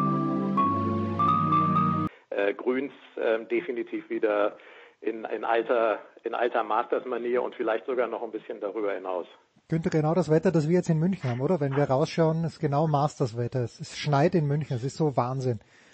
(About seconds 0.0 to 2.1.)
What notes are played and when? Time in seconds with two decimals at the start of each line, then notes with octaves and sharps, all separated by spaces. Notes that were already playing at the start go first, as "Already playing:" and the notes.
Already playing: D3 G3 C4 E4 D6
0.57 G2 E3 A3 C#4 F4 C#6
1.19 D6
1.28 G2 D#3 F#3 A#3 D#4 D#6
1.52 D6
1.76 D#6